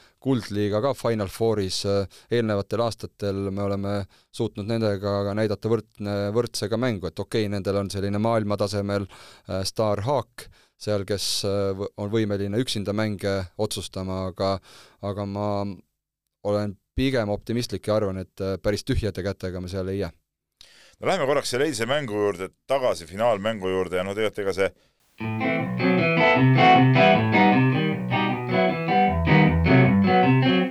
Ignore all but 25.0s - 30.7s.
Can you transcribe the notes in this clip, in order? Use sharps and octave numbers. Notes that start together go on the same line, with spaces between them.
A2
E3 A3 C4
B1
B2 F#3 C4
E3
B3 E4 A4
C3
E3 A3 C4 F#4
C3
E3 G3 B3 E4
A2
G3 B3 D#4
C3
D#3 G3
B1
B2 G3 D#4 G4
B2
F#3 B3 E4
E3
G3 B3
E2
D#3 G3 B3 D#4
E2
C3 F#3 A3
G2
F#3 B3
C3
F#3 C4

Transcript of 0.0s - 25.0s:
Kuldliiga ka Final Fouris äh,, eelnevatel aastatel me oleme suutnud nendega ka näidata võrdne, võrdsega mängu, et okei okay,, nendel on selline maailmatasemel äh, staarhaak seal, kes on võimeline üksinda mänge otsustama, aga aga ma olen pigem optimistlik ja arvan, et päris tühjade kätega me seal ei jää. no lähme korraks selle eilse mängu juurde tagasi, finaalmängu juurde ja no tegelikult ega see